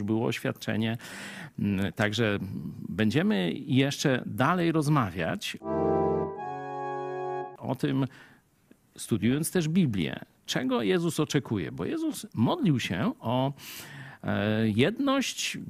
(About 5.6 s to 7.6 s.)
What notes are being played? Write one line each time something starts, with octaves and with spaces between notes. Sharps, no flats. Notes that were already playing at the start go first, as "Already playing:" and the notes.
F2 D#3 A3 E4 G4
C#3 F#4 G#5